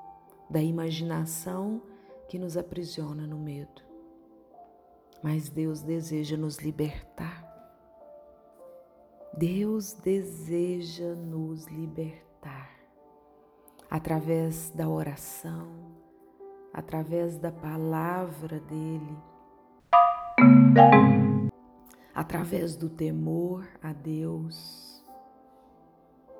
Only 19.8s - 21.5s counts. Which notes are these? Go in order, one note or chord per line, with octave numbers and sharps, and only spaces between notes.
F5 B5 D6 D#6
C#3 A3 B3
A#4 D5 F5 G5 G#5
G#2 C3 F3 G#3 C4 G#4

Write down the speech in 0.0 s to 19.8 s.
da imaginação que nos aprisiona no medo. Mas Deus deseja nos libertar. Deus deseja nos libertar através da oração, através da palavra dele,